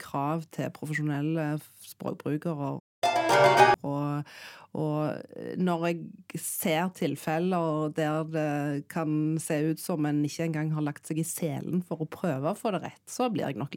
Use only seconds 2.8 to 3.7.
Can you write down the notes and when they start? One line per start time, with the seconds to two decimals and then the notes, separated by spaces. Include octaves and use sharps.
3.03 F5 A5
3.16 E4
3.29 C#3 E3 G3 A#4
3.44 F4 F#4
3.57 F#4 G4 D#5 G#5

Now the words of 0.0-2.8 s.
krav til profesjonelle språkbrukere.